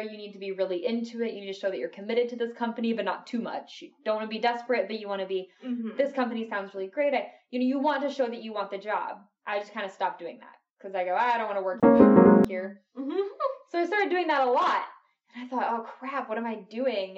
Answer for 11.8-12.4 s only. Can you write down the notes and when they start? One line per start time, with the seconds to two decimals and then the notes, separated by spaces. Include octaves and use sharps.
11.83 A#3 C#4
12.00 G#3 C4
12.16 F#3 A#3
12.25 G#3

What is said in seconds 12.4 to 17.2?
here. hmm So I started doing that a lot. And I thought, oh crap, what am I doing?